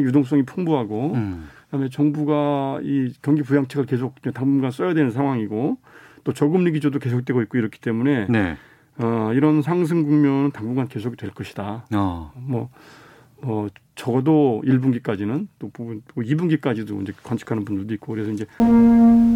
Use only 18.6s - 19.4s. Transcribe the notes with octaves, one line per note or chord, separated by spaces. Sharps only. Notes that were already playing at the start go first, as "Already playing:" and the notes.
Already playing: A#3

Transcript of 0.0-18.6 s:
유동성이 풍부하고 음. 그다음에 정부가 이 경기 부양책을 계속 당분간 써야 되는 상황이고 또 저금리 기조도 계속되고 있고 이렇기 때문에 네. 어, 이런 상승 국면은 당분간 계속이 될 것이다. 어. 뭐, 뭐, 적어도 1분기까지는 또 부분, 또 2분기까지도 이제 관측하는 분들도 있고 그래서 이제